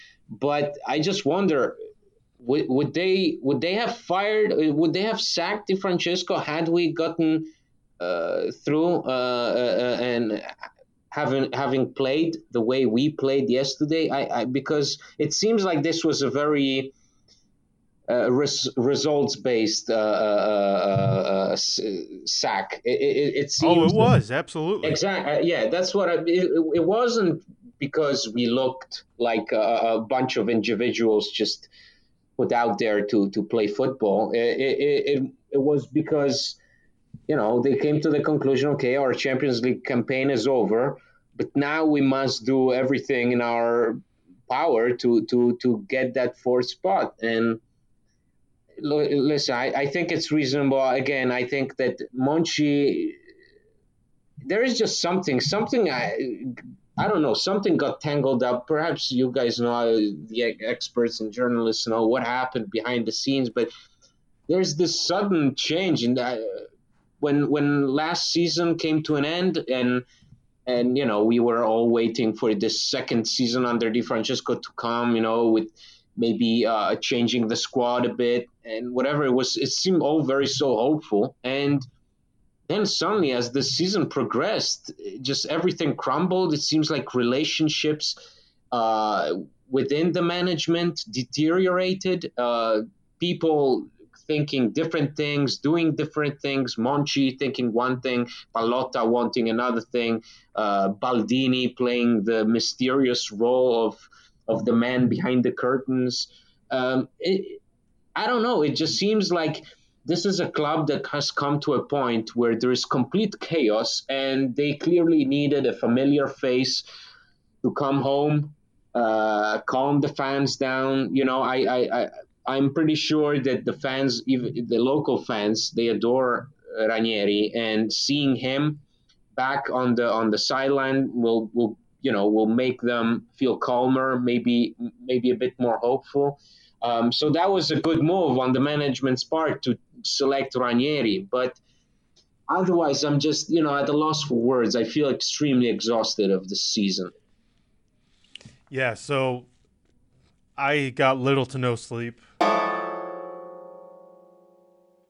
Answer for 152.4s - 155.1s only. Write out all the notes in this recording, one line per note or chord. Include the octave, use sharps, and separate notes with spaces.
F3 F#3 G#3 E4 A4